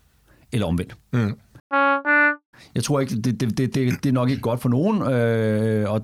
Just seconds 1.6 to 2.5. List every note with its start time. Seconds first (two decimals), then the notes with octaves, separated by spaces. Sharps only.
1.72 C#4
2.06 D4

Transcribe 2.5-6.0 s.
Jeg tror ikke, det, det, det, det er nok ikke godt for nogen, øh, og